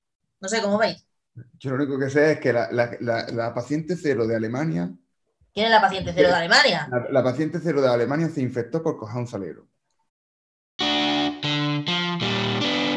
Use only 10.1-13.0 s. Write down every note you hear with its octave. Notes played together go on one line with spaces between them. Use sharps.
D4 F#4
D3
F3
A#2 G3
B3 D4